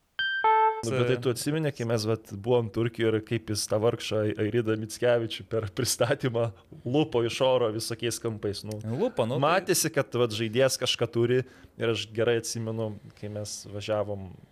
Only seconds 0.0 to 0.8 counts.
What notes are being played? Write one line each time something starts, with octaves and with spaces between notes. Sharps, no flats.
G6
A4